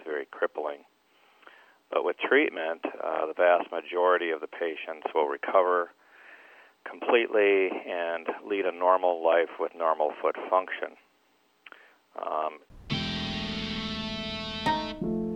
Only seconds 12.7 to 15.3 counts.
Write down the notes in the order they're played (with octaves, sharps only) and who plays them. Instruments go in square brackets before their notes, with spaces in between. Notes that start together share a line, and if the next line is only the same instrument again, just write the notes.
[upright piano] E1 [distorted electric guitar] A3 G5
[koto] D#4
[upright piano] F3 A3